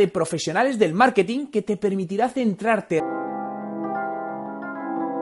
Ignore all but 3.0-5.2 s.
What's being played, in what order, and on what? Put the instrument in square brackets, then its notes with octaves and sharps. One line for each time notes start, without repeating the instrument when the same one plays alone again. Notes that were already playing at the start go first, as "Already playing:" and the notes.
Already playing: [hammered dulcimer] C#3 E3 C4 F4 G4
G#3
C#3
G#3
E3
E3
G4
C#3 F4
G#3
C#3
C#3
G#3 F4
C4 E4
E3 E4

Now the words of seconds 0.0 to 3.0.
de profesionales del marketing que te permitirá centrarte